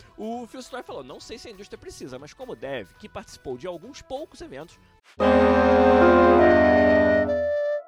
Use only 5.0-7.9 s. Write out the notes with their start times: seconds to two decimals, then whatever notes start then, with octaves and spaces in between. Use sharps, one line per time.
5.20 E2 G#3 C4 C5 D5 D#5
6.01 F4 D#6
6.39 G2 D4 D#5 E5
7.27 D5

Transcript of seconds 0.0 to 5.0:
O Phil Snow falou, não sei se a indústria precisa, mas como dev, que participou de alguns poucos eventos,